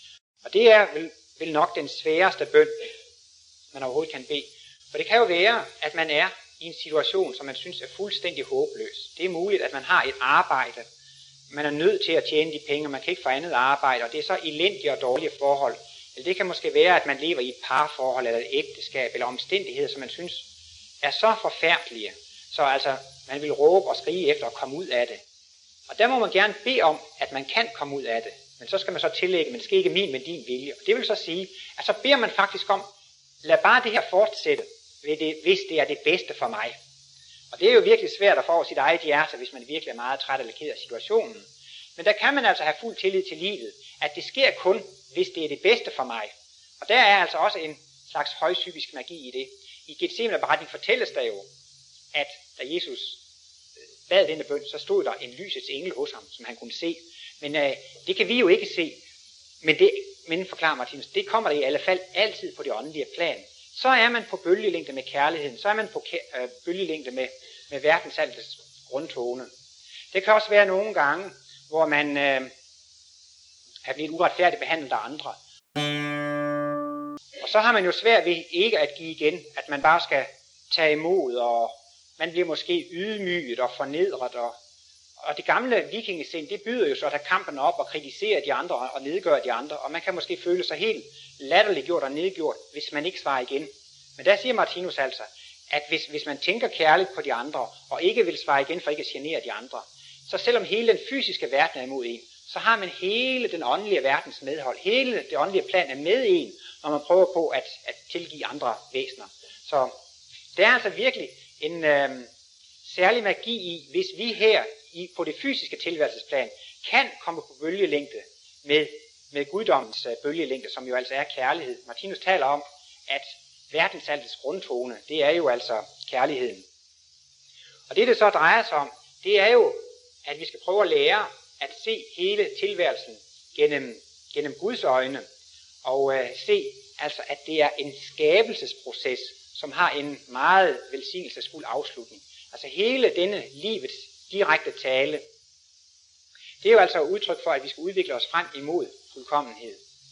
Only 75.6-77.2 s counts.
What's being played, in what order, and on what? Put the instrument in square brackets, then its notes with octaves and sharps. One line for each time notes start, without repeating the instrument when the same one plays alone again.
[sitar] D3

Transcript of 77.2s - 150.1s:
Og så har man jo svært ved ikke at give igen, at man bare skal tage imod, og man bliver måske ydmyget og fornedret. Og, og det gamle vikingesind, det byder jo så at tage kampen op og kritisere de andre og nedgøre de andre, og man kan måske føle sig helt latterliggjort og nedgjort, hvis man ikke svarer igen. Men der siger Martinus altså, at hvis, hvis man tænker kærligt på de andre, og ikke vil svare igen for ikke at genere de andre, så selvom hele den fysiske verden er imod en, så har man hele den åndelige verdens medhold. Hele det åndelige plan er med en, når man prøver på at, at tilgive andre væsener. Så det er altså virkelig en øh, særlig magi i, hvis vi her i, på det fysiske tilværelsesplan kan komme på bølgelængde med, med guddommens øh, bølgelængde, som jo altså er kærlighed. Martinus taler om, at verdensaltets grundtone, det er jo altså kærligheden. Og det, det så drejer sig om, det er jo, at vi skal prøve at lære at se hele tilværelsen gennem, gennem Guds øjne, og øh, se altså, at det er en skabelsesproces, som har en meget velsignelsesfuld afslutning. Altså hele denne livets direkte tale, det er jo altså udtryk for, at vi skal udvikle os frem imod fuldkommenhed.